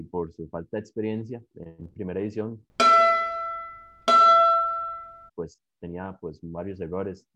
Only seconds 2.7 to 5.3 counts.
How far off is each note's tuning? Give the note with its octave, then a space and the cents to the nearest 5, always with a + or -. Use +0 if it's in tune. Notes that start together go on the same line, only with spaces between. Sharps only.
E5 +25
E5 +30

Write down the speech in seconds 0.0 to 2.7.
por su falta de experiencia en primera edición,